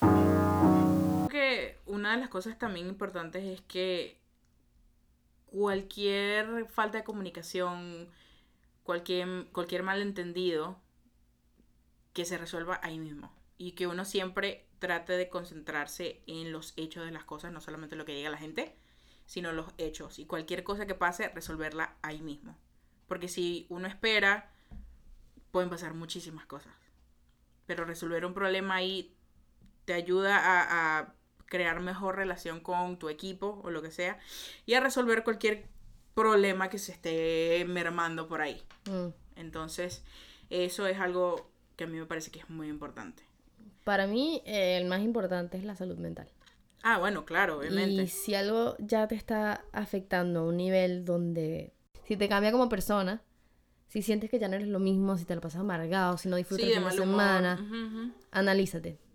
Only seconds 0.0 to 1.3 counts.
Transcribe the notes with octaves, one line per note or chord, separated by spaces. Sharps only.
F#2 D#3 G#3 D#4 F#4
G#2 D#3 F#3 C#4 F#4